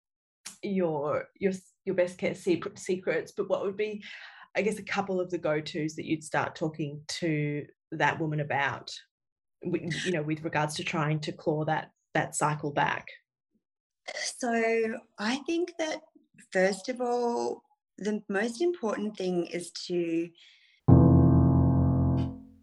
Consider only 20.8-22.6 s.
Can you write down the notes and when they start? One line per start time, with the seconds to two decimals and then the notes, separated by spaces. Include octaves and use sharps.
20.88 F1 E2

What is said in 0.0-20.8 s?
your your your best care secrets, but what would be, I guess, a couple of the go tos that you'd start talking to that woman about, you know, with regards to trying to claw that that cycle back. So I think that first of all, the most important thing is to